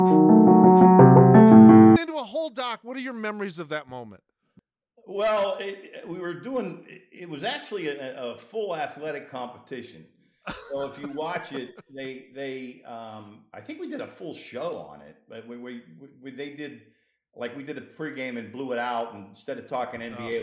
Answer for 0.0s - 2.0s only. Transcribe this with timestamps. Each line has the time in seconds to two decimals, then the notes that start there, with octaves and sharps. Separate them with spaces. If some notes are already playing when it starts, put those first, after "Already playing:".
Already playing: F#3
0.10 D#3
0.29 A3
0.47 F#3
0.64 F#3
0.81 F#3
0.99 C3
1.16 C3
1.34 A3
1.51 A2
1.69 A2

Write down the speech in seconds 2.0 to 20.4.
into a whole doc. What are your memories of that moment? Well, it, we were doing. It was actually a, a full athletic competition. So if you watch it, they they um, I think we did a full show on it, but we, we, we they did like we did a pregame and blew it out. And instead of talking NBA,